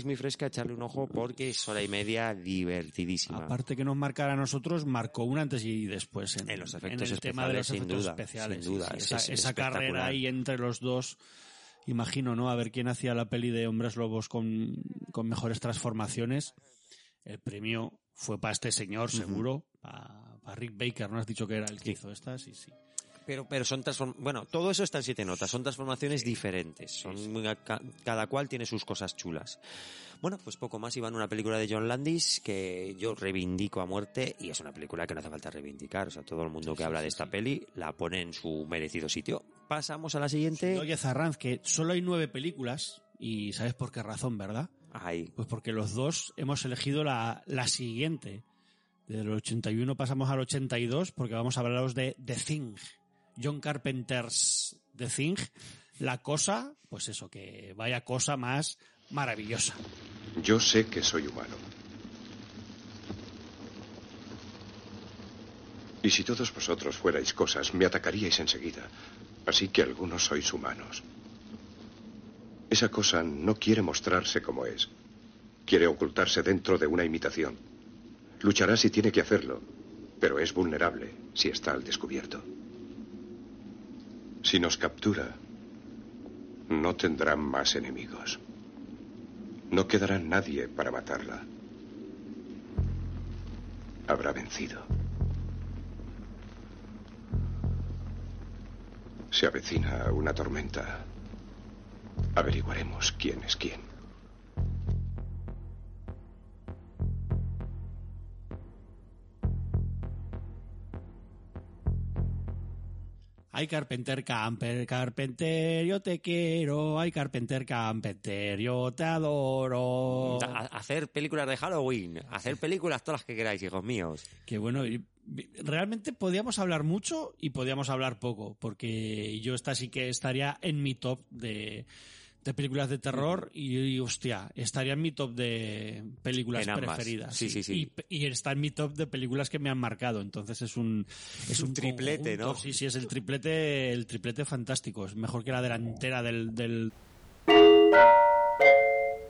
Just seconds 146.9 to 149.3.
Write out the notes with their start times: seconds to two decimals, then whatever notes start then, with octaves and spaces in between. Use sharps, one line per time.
147.48 E4 G#4 F5 B6 F7
147.92 D5 F5 A#5 F6 F#6 B6
148.60 A4 C#5 F5 C7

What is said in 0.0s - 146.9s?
muy fresca, echarle un ojo porque es hora y media divertidísima. Aparte que nos marcara a nosotros, marcó un antes y después en, En los efectos el tema de los especiales, sin efectos duda, especiales. sin duda, sí, es- esa es esa carrera ahí entre los dos, imagino, ¿no? A ver quién hacía la peli de Hombres Lobos con, con mejores transformaciones. El premio fue para este señor, seguro, para Rick Baker, ¿no? Has dicho que era el que hizo esta, sí, sí. Pero, pero son transform... Bueno, todo eso está en siete notas. Son transformaciones diferentes. Son cada cual tiene sus cosas chulas. Bueno, pues poco más. Iba en una película de John Landis que yo reivindico a muerte y es una película que no hace falta reivindicar. O sea, todo el mundo que habla de esta peli la pone en su merecido sitio. Pasamos a la siguiente. Oye, Zarranz, que solo hay nueve películas y sabes por qué razón, ¿verdad? Ahí. Pues porque los dos hemos elegido la, la siguiente. Del 81 pasamos al 82 porque vamos a hablaros de The Thing. John Carpenter's The Thing. La cosa, pues eso, que vaya cosa más maravillosa. Yo sé que soy humano. Y si todos vosotros fuerais cosas, me atacaríais enseguida. Así que algunos sois humanos. Esa cosa no quiere mostrarse como es. Quiere ocultarse dentro de una imitación. Luchará si tiene que hacerlo, pero es vulnerable si está al descubierto. Si nos captura, no tendrá más enemigos. No quedará nadie para matarla. Habrá vencido. Se avecina una tormenta. Averiguaremos quién es quién. Ay, Carpenter, Camper, Carpenter, yo te quiero. Ay, Carpenter, Carpenter, yo te adoro. Hacer películas de Halloween, hacer películas todas las que queráis, hijos míos. Que bueno, y- realmente podíamos hablar mucho y podíamos hablar poco, porque yo esta sí que estaría en mi top de, de películas de terror y, y, hostia, estaría en mi top de películas preferidas. Sí, sí, sí. Y, y está en mi top de películas que me han marcado, entonces es un es un triplete, conjunto. ¿no? Sí, sí, es el triplete, el triplete fantástico, es mejor que la delantera del del,